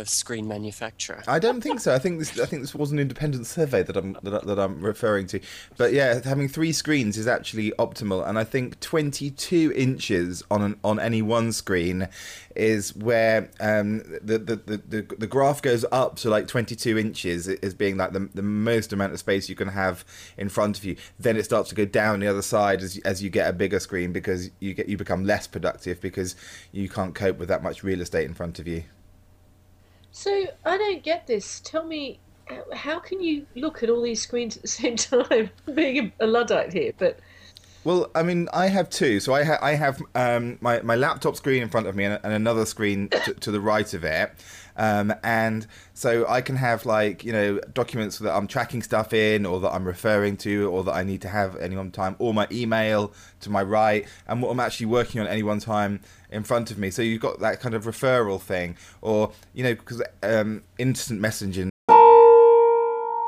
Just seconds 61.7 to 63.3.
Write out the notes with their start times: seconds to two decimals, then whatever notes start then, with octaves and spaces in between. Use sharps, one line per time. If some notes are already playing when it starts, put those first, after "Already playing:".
61.89 A#4 A5 B5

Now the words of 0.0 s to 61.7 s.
a screen manufacturer? I don't think so. I think this. I think this was an independent survey that I'm that, I- that I'm referring to. But yeah, having three screens is actually optimal, and I think 22 inches on an, on any one screen is where um, the, the, the, the the graph goes up to like 22 inches as being like the, the most amount of space you can have in front of you. Then it starts to go down the other side as you, as you get a bigger screen because you get you become less productive because you can't cope with that much real estate in front of you. So I don't get this. Tell me, how can you look at all these screens at the same time? Being a, a luddite here, but Well, I mean, I have two. So I, ha- I have um, my, my laptop screen in front of me and, and another screen to, to the right of it. Um, and so I can have, like, you know, documents that I'm tracking stuff in or that I'm referring to or that I need to have any one time, or my email to my right, and what I'm actually working on any one time in front of me. So you've got that kind of referral thing. Or, you know, because um, instant messaging